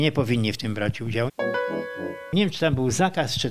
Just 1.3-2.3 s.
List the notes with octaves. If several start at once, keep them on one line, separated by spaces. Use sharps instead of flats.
A#2 G3 B3 C#5
B4
G2 E3 G#3 B3 D4
F#2 D3 F3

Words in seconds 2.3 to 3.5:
Nie wiem, czy tam był zakaz, czy